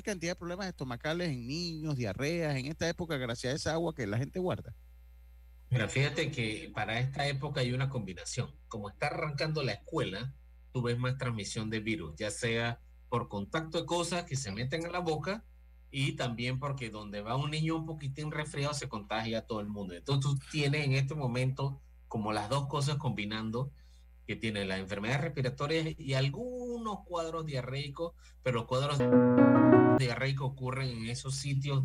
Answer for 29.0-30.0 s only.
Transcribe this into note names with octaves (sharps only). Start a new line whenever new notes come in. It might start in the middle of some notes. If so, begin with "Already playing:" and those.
Already playing: B2 B3
B2 B3
B2 C#4
D#4
B2
F#4